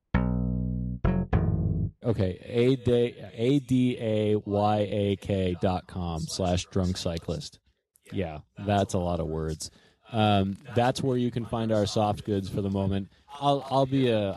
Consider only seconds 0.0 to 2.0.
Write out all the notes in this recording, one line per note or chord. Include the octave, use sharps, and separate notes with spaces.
B1
F1 F#3
G#1 F2 A2